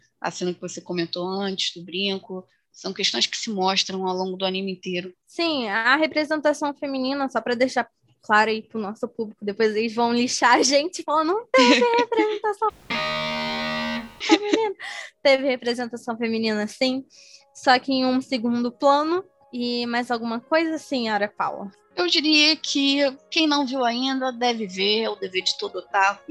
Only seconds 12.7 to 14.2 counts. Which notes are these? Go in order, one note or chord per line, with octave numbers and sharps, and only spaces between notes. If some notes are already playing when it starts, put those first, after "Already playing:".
A#3 D#5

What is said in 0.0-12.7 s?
A cena que você comentou antes do brinco, são questões que se mostram ao longo do anime inteiro. Sim, a representação feminina, só para deixar claro aí pro nosso público, depois eles vão lixar a gente falando, não teve representação